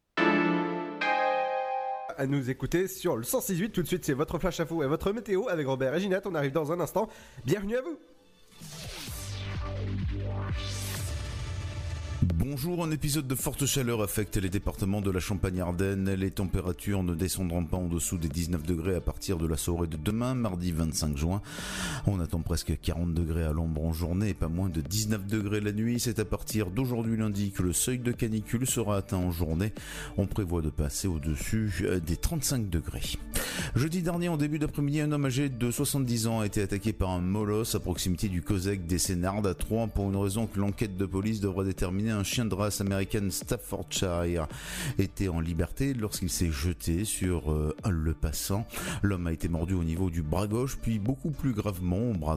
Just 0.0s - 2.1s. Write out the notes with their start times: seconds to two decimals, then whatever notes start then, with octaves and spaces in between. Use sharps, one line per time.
0.17 F3 G#3 D4 E4 A4 E5
1.01 C5 D#5 G5 G#5 C6